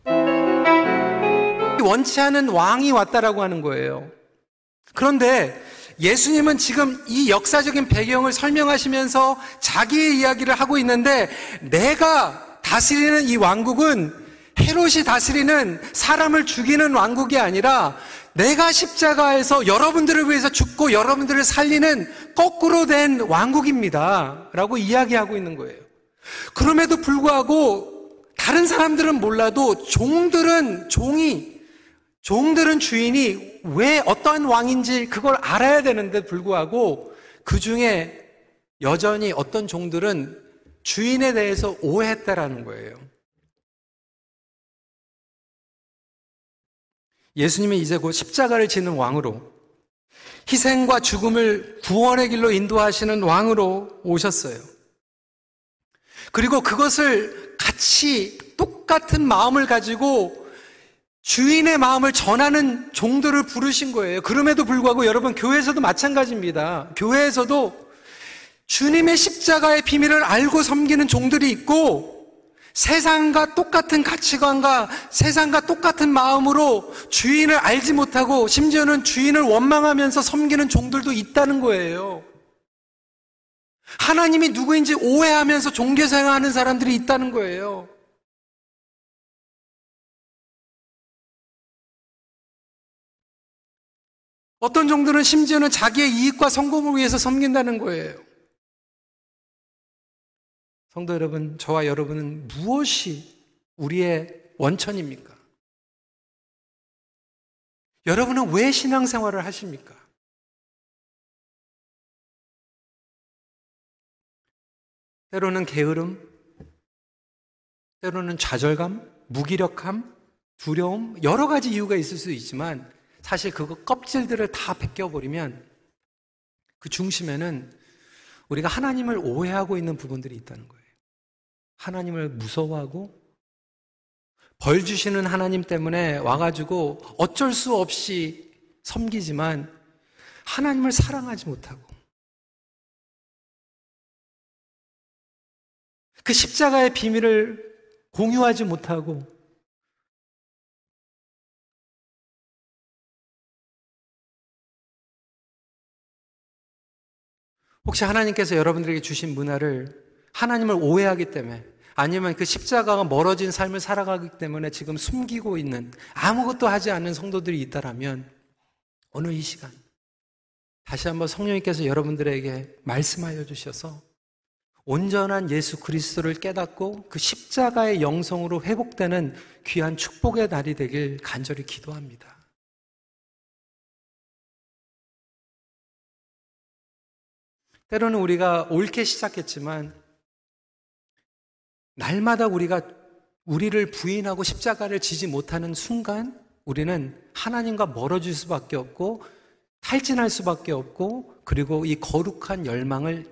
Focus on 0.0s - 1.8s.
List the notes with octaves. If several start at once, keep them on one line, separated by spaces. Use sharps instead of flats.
E3 C4 E5
C#5
F#4
E4
C3 F#3 A3 C4 F#4
G#4
C#3 G#3 C4 A4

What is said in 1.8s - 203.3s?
원치 않은 왕이 왔다라고 하는 거예요. 그런데 예수님은 지금 이 역사적인 배경을 설명하시면서 자기의 이야기를 하고 있는데 내가 다스리는 이 왕국은 헤롯이 다스리는 사람을 죽이는 왕국이 아니라 내가 십자가에서 여러분들을 위해서 죽고 여러분들을 살리는 거꾸로 된 왕국입니다. 라고 이야기하고 있는 거예요. 그럼에도 불구하고 다른 사람들은 몰라도 종들은 종이 종들은 주인이 왜 어떠한 왕인지 그걸 알아야 되는데 불구하고 그 중에 여전히 어떤 종들은 주인에 대해서 오해했다라는 거예요. 예수님이 이제 곧 십자가를 지는 왕으로 희생과 죽음을 구원의 길로 인도하시는 왕으로 오셨어요. 그리고 그것을 같이 똑같은 마음을 가지고 주인의 마음을 전하는 종들을 부르신 거예요. 그럼에도 불구하고 여러분 교회에서도 마찬가지입니다. 교회에서도 주님의 십자가의 비밀을 알고 섬기는 종들이 있고 세상과 똑같은 가치관과 세상과 똑같은 마음으로 주인을 알지 못하고 심지어는 주인을 원망하면서 섬기는 종들도 있다는 거예요. 하나님이 누구인지 오해하면서 종교생활하는 사람들이 있다는 거예요. 어떤 종들은 심지어는 자기의 이익과 성공을 위해서 섬긴다는 거예요. 성도 여러분, 저와 여러분은 무엇이 우리의 원천입니까? 여러분은 왜 신앙생활을 하십니까? 때로는 게으름, 때로는 좌절감, 무기력함, 두려움, 여러 가지 이유가 있을 수 있지만 사실 그거 껍질들을 다 벗겨버리면 그 중심에는 우리가 하나님을 오해하고 있는 부분들이 있다는 거예요. 하나님을 무서워하고 벌 주시는 하나님 때문에 와가지고 어쩔 수 없이 섬기지만 하나님을 사랑하지 못하고 그 십자가의 비밀을 공유하지 못하고 혹시 하나님께서 여러분들에게 주신 문화를 하나님을 오해하기 때문에 아니면 그 십자가가 멀어진 삶을 살아가기 때문에 지금 숨기고 있는 아무것도 하지 않는 성도들이 있다라면 오늘 이 시간 다시 한번 성령님께서 여러분들에게 말씀하여 주셔서 온전한 예수 그리스도를 깨닫고 그 십자가의 영성으로 회복되는 귀한 축복의 날이 되길 간절히 기도합니다. 때로는 우리가 옳게 시작했지만 날마다 우리가 우리를 부인하고 십자가를 지지 못하는 순간 우리는 하나님과 멀어질 수밖에 없고 탈진할 수밖에 없고 그리고 이 거룩한 열망을